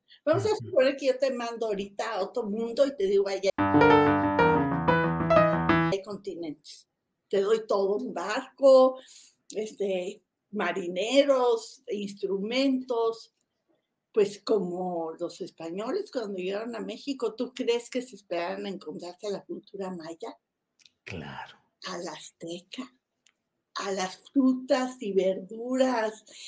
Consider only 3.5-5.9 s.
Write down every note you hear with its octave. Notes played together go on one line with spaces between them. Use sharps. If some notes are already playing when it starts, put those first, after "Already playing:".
G2
D3
A#4
G2 A4
G2
G2
E2 A#4
C#3
E2
E3 B4
E2
E3
E5
E3 D#5
E2
E3